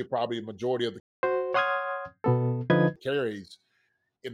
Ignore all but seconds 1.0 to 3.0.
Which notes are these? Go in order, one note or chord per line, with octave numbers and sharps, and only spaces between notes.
F#4 C5
C#5 F#5 C6 D#6 F6 G#6
B2 B3 A4
D3 F3 D#4 B4 D#5 G#6